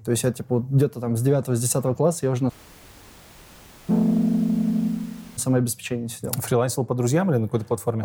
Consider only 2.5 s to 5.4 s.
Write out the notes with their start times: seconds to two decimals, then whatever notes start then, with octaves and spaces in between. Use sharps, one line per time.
3.89 F3 G#3 A3 B3